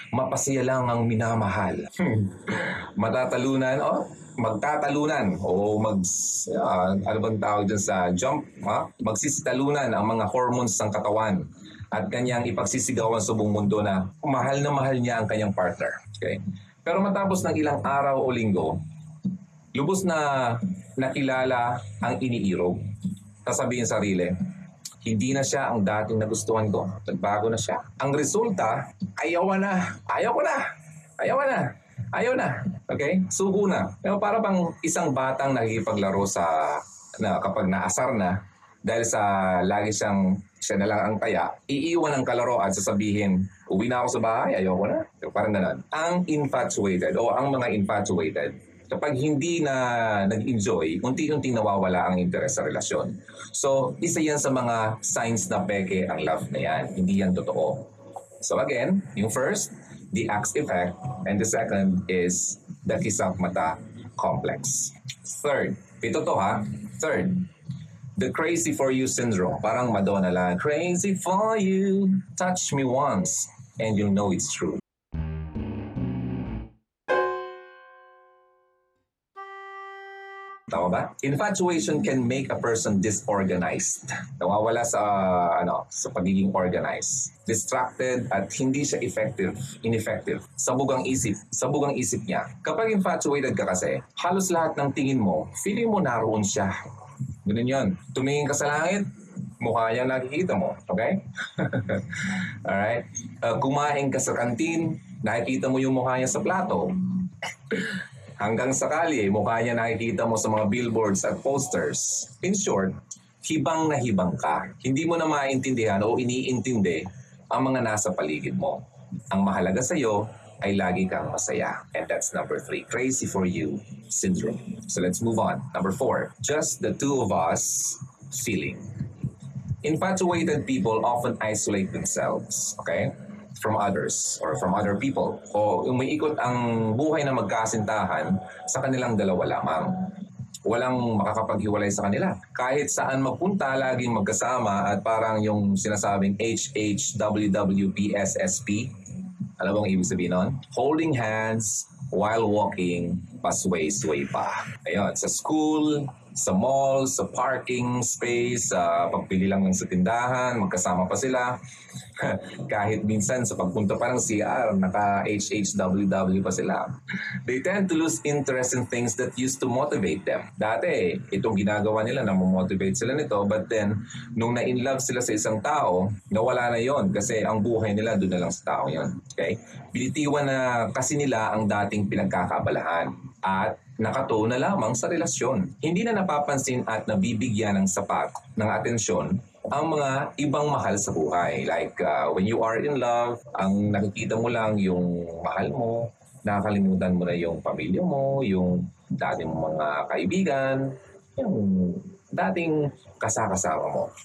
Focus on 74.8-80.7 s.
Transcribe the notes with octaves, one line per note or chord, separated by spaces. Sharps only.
D#2
D2 G#2 A#3
D2 B2 F#3 C4
A#1 A2
F#4 C5 G#5
G4